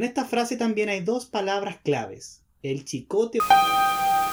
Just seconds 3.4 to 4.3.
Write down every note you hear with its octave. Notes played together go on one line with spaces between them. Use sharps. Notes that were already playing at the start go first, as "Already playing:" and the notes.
Already playing: D#6
G5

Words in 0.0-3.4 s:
esta frase también hay dos palabras claves. El chicote